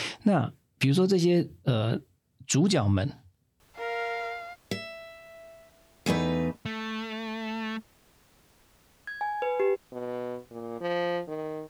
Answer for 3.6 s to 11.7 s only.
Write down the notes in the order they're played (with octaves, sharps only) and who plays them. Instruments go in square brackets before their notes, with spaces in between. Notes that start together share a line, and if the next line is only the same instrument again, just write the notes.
[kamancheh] A#4 [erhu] F5
[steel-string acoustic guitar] E5
E2 A3 D#4 B4
[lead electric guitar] A3
[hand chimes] G#6
G#5
B4
G4
[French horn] B2
A#2
F3
D#3